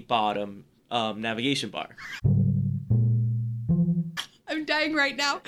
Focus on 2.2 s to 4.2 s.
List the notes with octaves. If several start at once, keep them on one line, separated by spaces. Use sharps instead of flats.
G#2 C#3 F#3 G3
A#2 G#3
E3 F3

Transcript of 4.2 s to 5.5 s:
I'm dying right now.